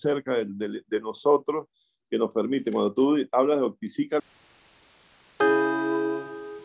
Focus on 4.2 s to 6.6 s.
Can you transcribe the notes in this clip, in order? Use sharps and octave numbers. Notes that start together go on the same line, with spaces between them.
C#3 E4 G#4 D#6 G6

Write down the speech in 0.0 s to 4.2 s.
cerca de, de, de nosotros que nos permite. Cuando tú hablas de Opticica, a